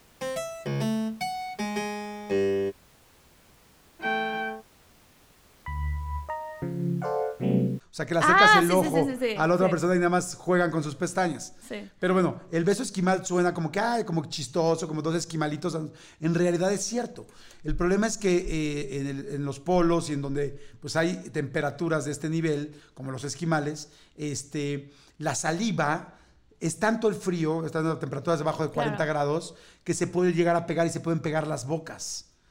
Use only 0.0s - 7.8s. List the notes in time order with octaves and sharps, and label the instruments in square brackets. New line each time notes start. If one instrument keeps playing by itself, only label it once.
[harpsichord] C4
E5
C#2
A3
F#5
G#3
G#3
G2
[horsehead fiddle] A3 G5
[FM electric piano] D2 B5
D#5 A#5
C#3 F3
A4 C5 D5 F5 F#5
C3 F#3 G3 A3 B3 C#4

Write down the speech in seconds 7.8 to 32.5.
O sea, que le Ah, el sí, sí, ojo sí, sí, sí, a la otra persona y nada más juegan con sus pestañas. Sí. Pero bueno, el beso esquimal suena como que, ay, como chistoso, como dos esquimalitos. En realidad es cierto. El problema es que eh, en, el- en los polos y en donde pues hay temperaturas de este nivel, como los esquimales, este, la saliva es tanto el frío, están a temperaturas debajo de 40 Claro. grados, que se puede llegar a pegar y se pueden pegar las bocas.